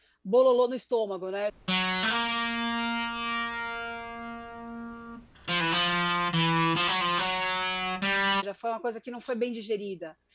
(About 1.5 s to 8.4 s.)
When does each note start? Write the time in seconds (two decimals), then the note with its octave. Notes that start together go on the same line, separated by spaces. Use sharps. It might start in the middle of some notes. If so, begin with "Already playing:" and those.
1.69 F#3
2.03 A3
2.11 A#3
5.48 F3
5.60 E3
5.72 F3
6.33 E3
6.76 F3
6.87 F#3
7.01 F3
7.18 F#3
8.02 G3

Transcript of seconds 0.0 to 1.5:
bololô no estômago, né?